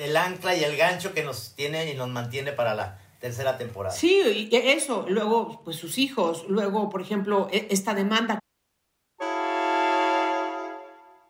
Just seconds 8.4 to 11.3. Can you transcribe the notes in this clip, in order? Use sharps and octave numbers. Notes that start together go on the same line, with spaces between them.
E4 F#4 G#4 C#5 F5 A5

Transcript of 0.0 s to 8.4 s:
el ancla y el gancho que nos tiene y nos mantiene para la tercera temporada. Sí, y eso, luego, pues sus hijos, luego, por ejemplo, e- esta demanda